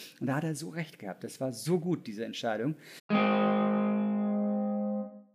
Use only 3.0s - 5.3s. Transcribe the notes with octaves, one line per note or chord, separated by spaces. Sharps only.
G#3 C4